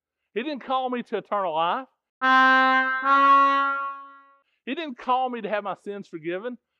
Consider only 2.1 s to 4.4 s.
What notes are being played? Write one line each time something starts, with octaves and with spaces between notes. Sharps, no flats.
C4
C#4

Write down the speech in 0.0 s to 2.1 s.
He didn't call me to eternal life.